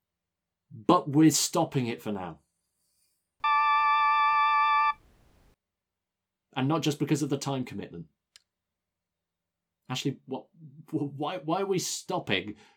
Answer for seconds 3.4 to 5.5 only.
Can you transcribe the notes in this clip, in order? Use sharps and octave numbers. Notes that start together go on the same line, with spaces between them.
A5 D6